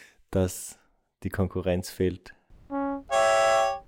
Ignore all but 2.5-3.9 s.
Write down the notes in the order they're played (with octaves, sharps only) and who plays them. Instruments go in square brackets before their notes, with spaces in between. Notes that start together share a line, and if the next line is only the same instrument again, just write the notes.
[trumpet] C#4
[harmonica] G4 C#5 [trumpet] E5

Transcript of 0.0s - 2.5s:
dass die Konkurrenz fehlt